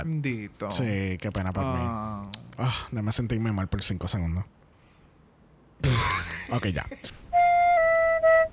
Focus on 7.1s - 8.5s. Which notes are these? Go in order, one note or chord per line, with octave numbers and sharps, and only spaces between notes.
F5
E5
E5